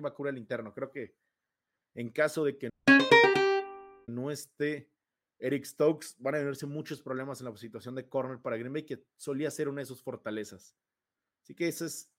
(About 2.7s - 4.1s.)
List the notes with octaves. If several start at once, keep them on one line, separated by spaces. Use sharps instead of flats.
C#4
C5
A#4
G4
G4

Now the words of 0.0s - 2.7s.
va a cubrir el interno? Creo que en caso de que